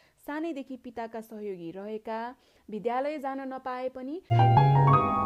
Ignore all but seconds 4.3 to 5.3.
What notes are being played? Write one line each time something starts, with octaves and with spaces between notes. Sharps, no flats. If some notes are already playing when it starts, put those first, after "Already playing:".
Already playing: A#2 F5
G5
C#3 G#5
A#5
C#6
D#6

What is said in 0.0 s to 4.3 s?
सानैदेखि पिताका सहयोगी रहेका विद्यालय जान नपाए पनि